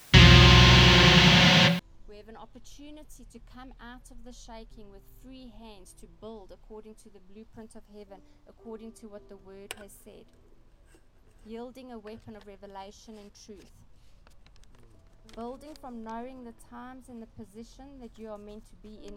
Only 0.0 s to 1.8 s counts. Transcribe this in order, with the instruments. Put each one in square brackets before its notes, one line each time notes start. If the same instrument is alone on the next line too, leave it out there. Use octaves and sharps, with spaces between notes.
[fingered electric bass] B1 E2 [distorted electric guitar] F3 F#3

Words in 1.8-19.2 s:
We have an opportunity to come out of the shaking with free hands to build according to the blueprint of heaven, according to what the Word has said. Yielding a weapon of revelation and truth. Building from knowing the times and the position that you are meant to be in.